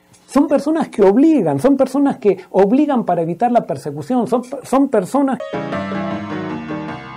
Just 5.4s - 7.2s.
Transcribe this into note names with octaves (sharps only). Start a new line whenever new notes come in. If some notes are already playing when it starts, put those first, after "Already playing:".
Already playing: C#5 D#5
C#3 E3 G3
G2 D5 E5
E3 G3
G#2
D#3 F#3
D#2
D#3 G3
C2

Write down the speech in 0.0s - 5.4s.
Son personas que obligan, son personas que obligan para evitar la persecución, son, son personas